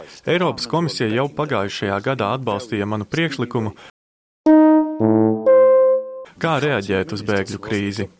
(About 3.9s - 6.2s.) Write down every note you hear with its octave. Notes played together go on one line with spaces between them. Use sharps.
D#4
A2
C5